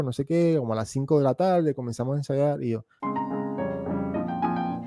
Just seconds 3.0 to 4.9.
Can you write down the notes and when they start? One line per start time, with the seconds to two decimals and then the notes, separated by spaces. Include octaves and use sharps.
3.02 C#3 G#3 C4 C6
3.16 A#5
3.30 C#3 G#3 C4
3.58 F2 C#3 G3 C#5
3.86 F2 C#3 G3
4.14 A#2 F3 C4 D#5
4.28 G5
4.42 A#2 F3 C4 G#5
4.56 G5
4.70 A#2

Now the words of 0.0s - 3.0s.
no sé qué, como a las 5 de la tarde, comenzamos a ensayar y yo,